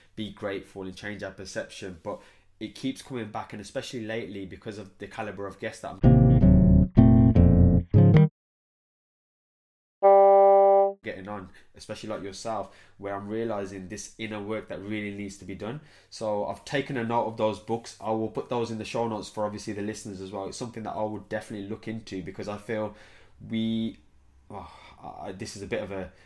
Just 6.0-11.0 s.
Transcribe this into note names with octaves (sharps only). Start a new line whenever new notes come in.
A1 C3 D#3 A#3
D1 D#2 C3 F#3
F1 A#2 A3 C4
E1 F2 A#2
G#2 C#3 F3
D#3 E3 G3
G3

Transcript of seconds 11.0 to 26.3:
getting on, especially like yourself, where I'm realizing this inner work that really needs to be done. So I've taken a note of those books. I will put those in the show notes for obviously the listeners as well. It's something that I would definitely look into because I feel we oh, uh, this is a bit of a,